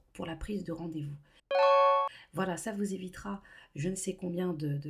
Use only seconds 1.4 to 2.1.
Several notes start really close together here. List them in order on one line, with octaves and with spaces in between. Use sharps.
C#5 F#5 A5 C#6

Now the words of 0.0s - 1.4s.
pour, la prise de rendez-vous.